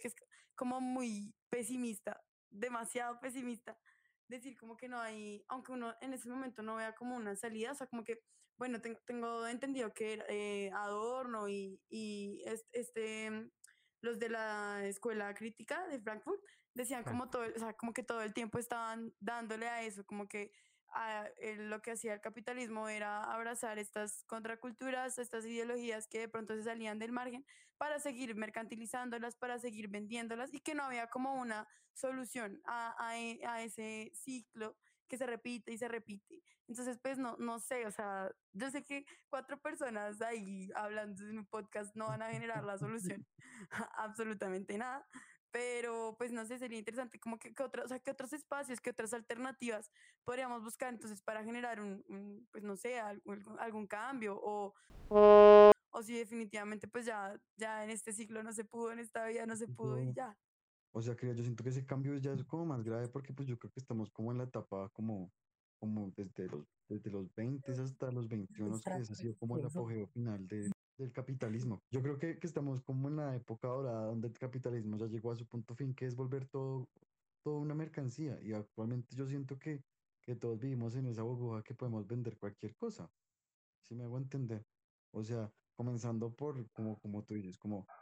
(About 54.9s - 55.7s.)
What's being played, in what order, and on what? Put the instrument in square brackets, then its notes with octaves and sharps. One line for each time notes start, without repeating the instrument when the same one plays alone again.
[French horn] G#3